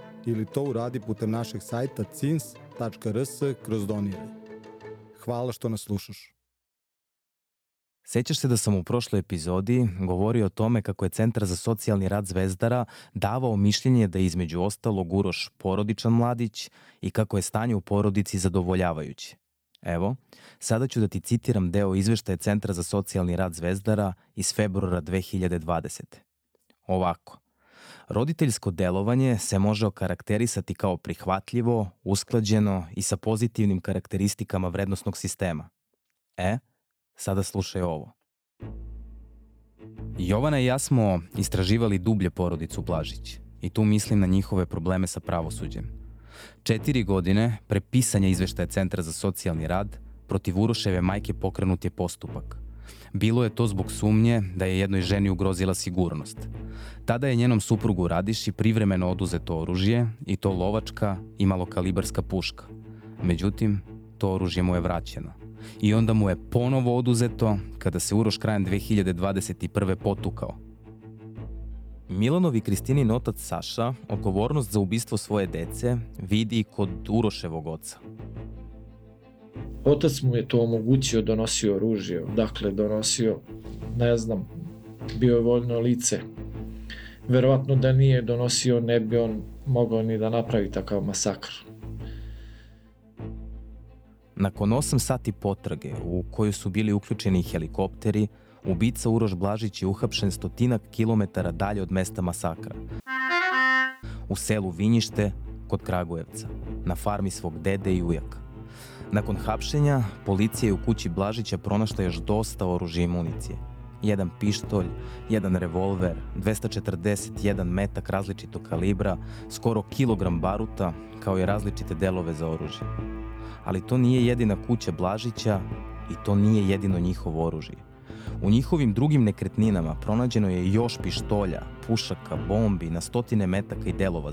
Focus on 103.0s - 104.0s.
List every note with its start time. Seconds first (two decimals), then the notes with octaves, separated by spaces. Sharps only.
103.07 C4
103.18 C4
103.29 F4
103.41 F#4
103.52 C4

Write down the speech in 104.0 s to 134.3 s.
u selu Vinjište kod Kragujevca, na farmi svog dede i ujaka. Nakon hapšenja, policija je u kući Blažića pronašla još dosta oružja i municije. Jedan pištolj, jedan revolver, 241 metak različitog kalibra, skoro kilogram baruta, kao i različite delove za oružje. Ali to nije jedina kuća Blažića i to nije jedino njihovo oružje. U njihovim drugim nekretninama pronađeno je još pištolja, pušaka, bombi, na stotine metaka i delova